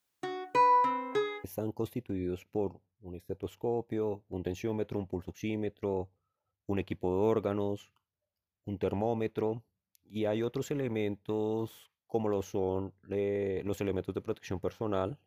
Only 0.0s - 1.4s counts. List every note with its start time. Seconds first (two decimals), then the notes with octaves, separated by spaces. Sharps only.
0.23 F#4
0.55 B4
0.84 C4
1.15 G#4